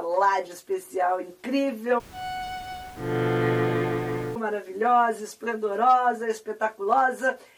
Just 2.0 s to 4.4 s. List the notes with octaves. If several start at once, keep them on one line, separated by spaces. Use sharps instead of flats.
F#5
B2 D3 F3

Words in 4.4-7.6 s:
maravilhosa, esplendorosa, espetaculosa,